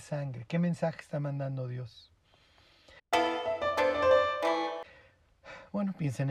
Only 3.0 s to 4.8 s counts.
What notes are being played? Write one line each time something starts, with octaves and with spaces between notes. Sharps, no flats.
B3 E4 A4 F5
E5
D5
B3 D4 A4 C5
D5
C5
D5
E3 A3 E4